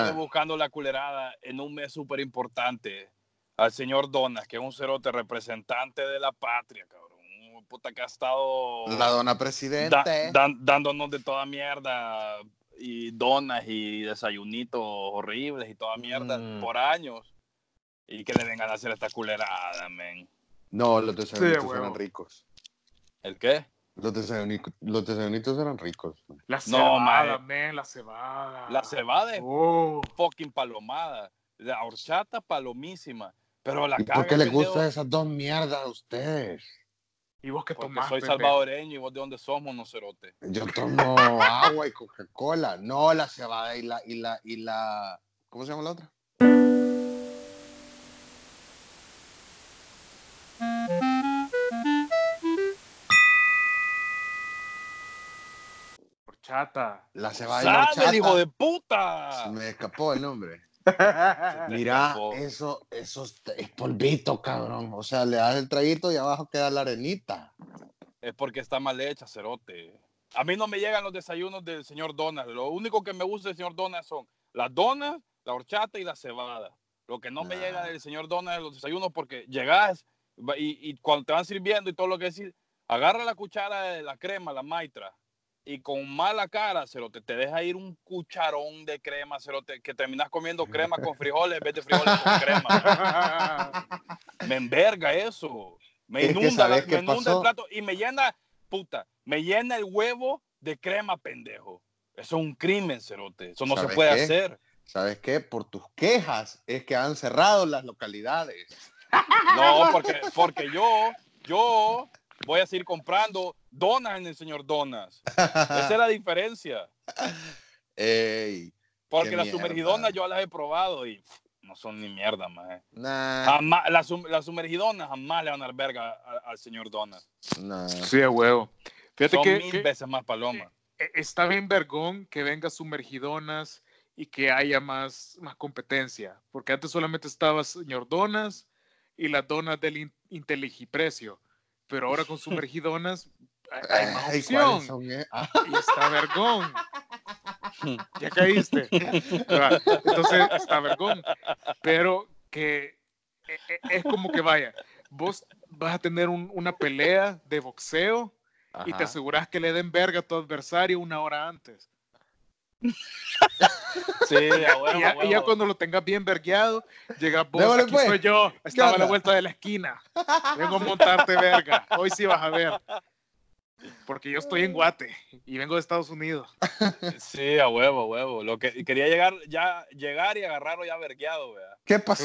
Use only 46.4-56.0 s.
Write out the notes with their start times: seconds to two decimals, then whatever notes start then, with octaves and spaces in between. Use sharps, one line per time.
46.41 B3 D4
50.61 A#3
50.88 F3
51.01 C4
51.22 C#4
51.53 B4
51.71 A#3
51.84 D4
52.12 E5
52.44 E4
52.57 G4
53.10 D#6 B6 D#7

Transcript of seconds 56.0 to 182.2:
Horchata. La cebada y la ¡Sabe, horchata. hijo de Se puta! me escapó el nombre. Mira, escapó. eso, eso es es polvito, cabrón. O sea, le das el traguito y abajo queda la arenita. Es porque está mal hecha, cerote. A mí no me llegan los desayunos del señor Donas. Lo único que me gusta del señor Donas son las donas, la horchata y la cebada. Lo que no me llega del señor Donas es los desayunos porque llegas y, y cuando te van sirviendo y todo lo que decís, agarra la cuchara de la crema, la maitra, y con mala cara, cerote, te deja ir un cucharón de crema, cerote, que terminas comiendo crema con frijoles en vez de frijoles con crema. Me enverga eso. Me Es inunda, la- ¿sabes qué me inunda el plato y me llena, puta, me llena el huevo de crema, pendejo. Eso es un crimen, cerote. Eso no se ¿Sabes puede qué? hacer. ¿Sabes qué? Por tus quejas es que han cerrado las localidades. No, porque, porque yo, yo voy a seguir comprando donas en el señor Donas. Esa es la diferencia. Ey, Porque las mierda. sumergidonas yo las he probado y no son ni mierda, man. nah, Jamás, las, sum- las sumergidonas jamás le van a dar verga al señor Donas. nah. Sí, a huevo. Fíjate Son que, mil que veces más paloma. e- está bien vergón que venga sumergidonas y que haya más, más competencia. Porque antes solamente estaba señor Donas y las donas del in- Inteligiprecio. Pero ahora con sumergidonas hay, hay más opción. ¿cuáles son, eh? Y está vergón. Ya caíste. ¿verdad? Entonces está vergón. Pero que e- e- es como que vaya, vos vas a tener un- una pelea de boxeo y te ajá. aseguras que le den verga a tu adversario una hora antes. Sí, a huevo, Y ya, y ya cuando lo tengas bien vergueado, llegas vos, aquí pues. soy yo, estaba a la vuelta de la esquina. Vengo a montarte verga. Hoy sí vas a ver. Porque yo estoy en Guate y vengo de Estados Unidos. Sí, a huevo, a huevo. Lo que quería llegar ya llegar y agarrarlo ya vergueado, vea. ¿Qué pasó?